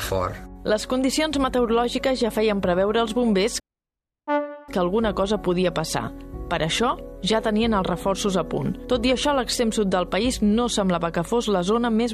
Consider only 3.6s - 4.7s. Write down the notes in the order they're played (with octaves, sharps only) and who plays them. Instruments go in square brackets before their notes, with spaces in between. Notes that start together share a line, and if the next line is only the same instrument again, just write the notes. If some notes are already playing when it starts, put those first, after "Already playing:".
[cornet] D4